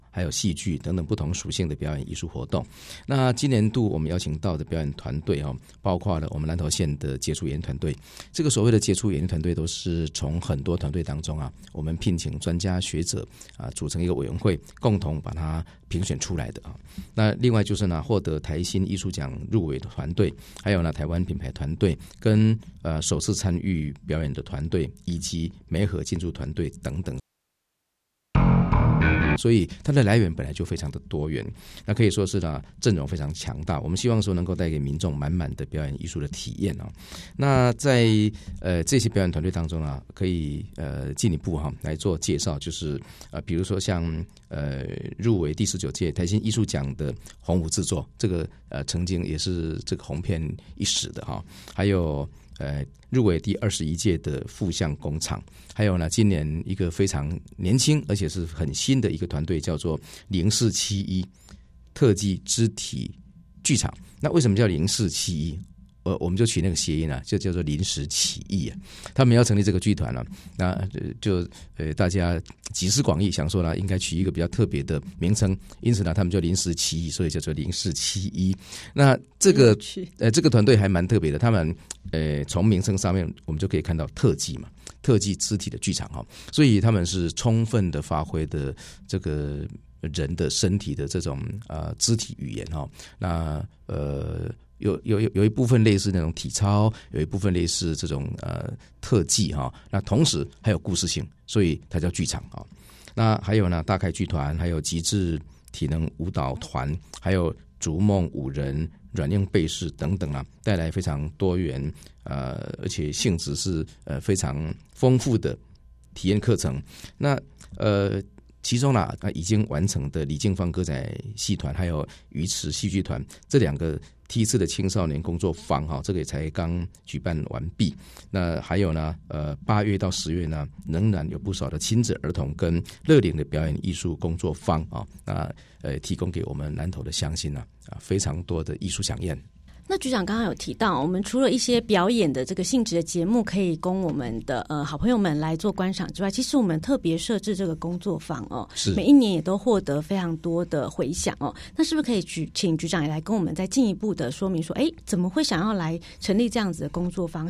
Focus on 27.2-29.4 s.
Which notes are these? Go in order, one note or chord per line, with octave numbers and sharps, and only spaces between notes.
F1
D#1
D#2
D2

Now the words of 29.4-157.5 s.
所以它的来源本来就非常的多元。那可以说。是呢，阵容非常强大。我们希望说能够带给民众满满的表演艺术的体验啊。那在呃这些表演团队当中啊，可以呃进一步哈来做介绍，就是呃比如说像呃入围第十九届台新艺术奖的洪武制作，这个呃曾经也是这个红遍一时的哈。还有呃入围第二十一届的富相工厂，还有呢今年一个非常年轻而且是很新的一个团队，叫做零四七一。特技肢体剧场，那为什么叫零四七一？呃，我们就取那个谐音啊，就叫做临时起意啊。他们要成立这个剧团了，那就呃大家集思广益，想说呢，应该取一个比较特别的名称，因此呢，他们就临时起意，所以叫做零四七一。那这个呃这个团队还蛮特别的，他们呃从名称上面我们就可以看到特技嘛，特技肢体的剧场哈，所以他们是充分的发挥的这个。人的身体的这种呃肢体语言哈，那呃有有有有一部分类似那种体操，有一部分类似这种呃特技哈，那同时还有故事性，所以它叫剧场啊。那还有呢，大开剧团，还有极致体能舞蹈团，还有逐梦五人、软硬背式等等啊，带来非常多元呃，而且性质是呃非常丰富的体验课程。那呃，其中呢啊已经完成的李静芳歌仔戏团还有鱼池戏剧团这两个。梯次的青少年工作坊，哈，这个也才刚举办完毕。那还有呢，呃，八月到十月呢，仍然有不少的亲子儿童跟乐龄的表演艺术工作坊啊，那呃，提供给我们南投的乡亲呢，啊，非常多的艺术饗宴。那局长刚刚有提到，我们除了一些表演的这个性质的节目，可以供我们的呃好朋友们来做观赏之外，其实我们特别设置这个工作坊哦，是每一年也都获得非常多的回响哦。那是不是可以举请局长也来跟我们再进一步的说明说，哎，怎么会想要来成立这样子的工作坊？